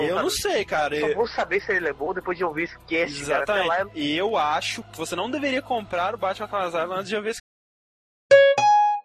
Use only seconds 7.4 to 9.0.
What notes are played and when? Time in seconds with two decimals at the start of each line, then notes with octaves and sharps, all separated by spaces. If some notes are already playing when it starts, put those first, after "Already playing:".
8.31 C#5
8.58 G#5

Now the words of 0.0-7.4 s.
Eu sabe? não sei, cara. Só Eu- vou saber se ele é bom depois de ouvir esse cast, cara. Até lá eu Exatamente. E eu acho que você não deveria comprar o Batman Asylum antes de ouvir esse